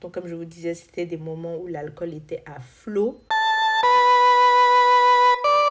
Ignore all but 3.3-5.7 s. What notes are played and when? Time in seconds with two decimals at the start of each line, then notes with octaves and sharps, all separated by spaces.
3.31 A5
3.83 B4
5.44 D5